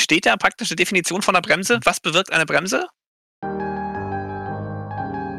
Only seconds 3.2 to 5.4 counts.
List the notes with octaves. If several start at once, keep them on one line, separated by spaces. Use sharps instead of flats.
D#2 D#3 G3 G5
G#5
G#5
G1 G2 G3 G#5
G5
G#5
G#1 G#2 D#3 G5
G#5
D#2 C#3 G3 G5
G#5